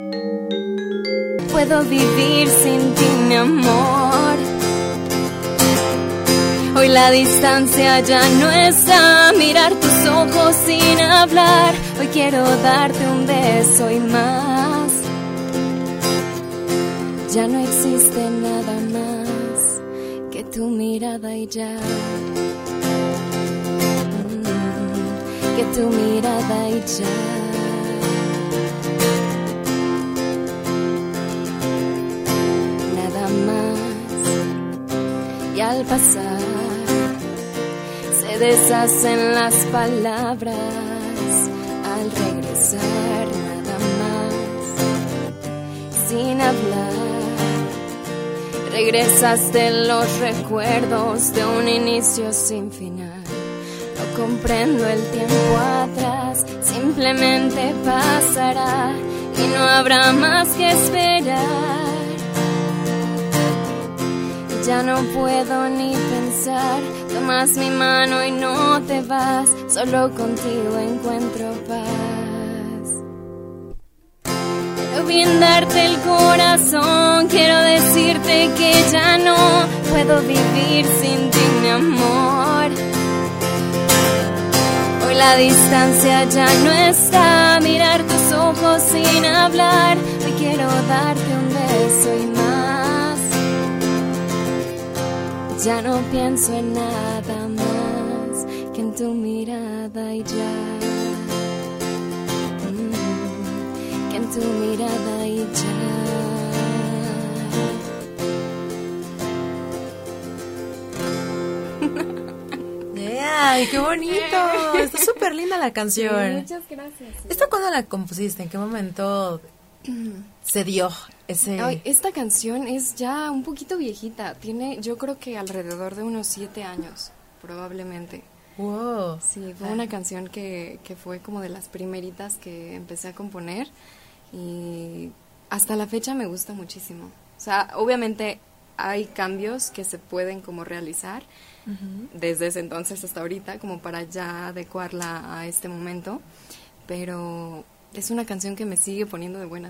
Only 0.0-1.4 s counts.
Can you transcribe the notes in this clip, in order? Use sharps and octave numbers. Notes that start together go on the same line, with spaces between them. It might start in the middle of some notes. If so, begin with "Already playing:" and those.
Already playing: G3 D#4 C#5
G#3 A#4
G#3 G4
G#4
F4
C5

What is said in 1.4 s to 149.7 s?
puedo vivir sin ti, mi amor. La distancia ya no está, mirar tus ojos sin hablar. Hoy quiero darte un beso y más. Ya no existe nada más que tu mirada y ya. Mm, Que tu mirada y ya. Nada más y al pasar deshacen las palabras al regresar nada más. Sin hablar regresaste los recuerdos de un inicio sin final. No comprendo el tiempo atrás simplemente pasará y no habrá más que esperar Ya no puedo ni pensar, tomas mi mano y no te vas, solo contigo encuentro paz. Quiero brindarte el corazón, quiero decirte que ya no puedo vivir sin ti, mi amor. Hoy la distancia ya no está, mirar tus ojos sin hablar, hoy quiero darte un beso y Ya no pienso en nada más que en tu mirada y ya. Mm, que en tu mirada y ¡Ay, qué bonito! Está súper linda la canción. Muchas gracias. ¿Esta cuándo la compusiste? ¿En qué momento se dio ese...? Ay, esta canción es ya un poquito viejita. Tiene, yo creo que alrededor de unos siete años, probablemente. Wow. Sí, fue una canción que, que fue como de las primeritas que empecé a componer y hasta la fecha me gusta muchísimo. O sea, obviamente hay cambios que se pueden como realizar desde ese entonces hasta ahorita como para ya adecuarla a este momento, pero es una canción que me sigue poniendo de buena